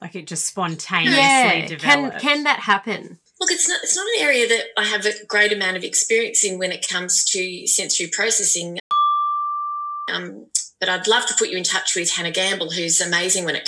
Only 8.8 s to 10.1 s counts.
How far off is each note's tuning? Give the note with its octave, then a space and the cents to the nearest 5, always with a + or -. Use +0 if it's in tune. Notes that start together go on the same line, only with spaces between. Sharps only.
D6 +5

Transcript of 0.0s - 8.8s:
Like it just spontaneously yeah. can can that happen Look, it's not it's not an area that I have a great amount of experience in when it comes to sensory processing.